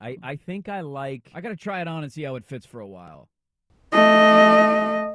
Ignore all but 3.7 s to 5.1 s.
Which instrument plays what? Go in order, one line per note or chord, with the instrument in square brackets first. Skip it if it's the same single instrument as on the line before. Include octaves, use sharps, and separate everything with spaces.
[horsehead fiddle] A3 D#5